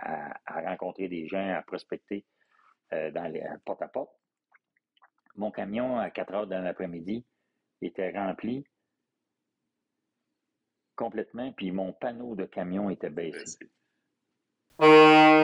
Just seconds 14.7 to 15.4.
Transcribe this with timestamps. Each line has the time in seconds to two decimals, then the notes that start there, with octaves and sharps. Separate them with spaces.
14.80 D#3